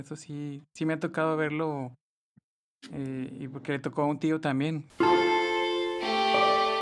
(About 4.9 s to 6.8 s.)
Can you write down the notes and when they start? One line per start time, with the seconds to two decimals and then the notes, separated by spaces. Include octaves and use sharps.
5.00 F4 A4 C5 A5
6.00 A3 G4
6.34 D5